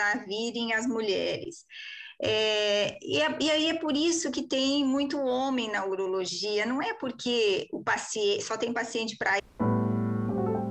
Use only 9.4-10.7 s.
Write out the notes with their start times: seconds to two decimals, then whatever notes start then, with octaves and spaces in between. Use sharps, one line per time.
9.59 A2 G3 B3 B4
10.28 A2 G3 C4 G4
10.38 F#4
10.46 A4
10.55 G5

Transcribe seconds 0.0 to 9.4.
a virem as mulheres. É, e, é, e, aí é por isso que tem muito homem na urologia, não é porque o paciente só tem paciente para